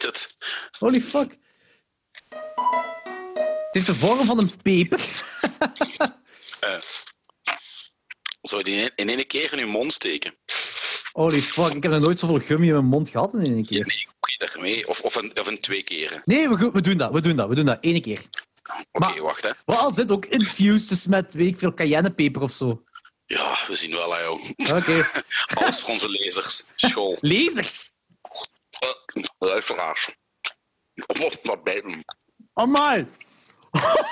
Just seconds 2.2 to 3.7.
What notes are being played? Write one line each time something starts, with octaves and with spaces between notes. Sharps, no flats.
D#5
B5
E5
F#4
D#5